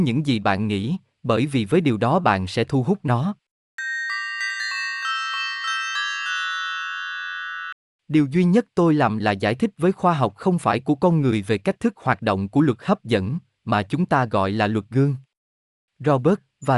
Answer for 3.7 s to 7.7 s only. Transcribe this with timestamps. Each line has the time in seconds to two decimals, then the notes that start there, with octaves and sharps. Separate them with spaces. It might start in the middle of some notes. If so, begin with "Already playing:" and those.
3.78 G6 A#6
4.10 D6 B6
4.41 G6 B6
4.50 A#6
4.60 A6
4.71 C#6 A#6
5.03 E6 G6
5.34 C#6
5.64 E6 G6
5.95 D6 G#6
6.26 F#6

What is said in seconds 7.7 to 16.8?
Điều duy nhất tôi làm là giải thích với khoa học không phải của con người về cách thức hoạt động của luật hấp dẫn, mà chúng ta gọi là luật gương. Robert và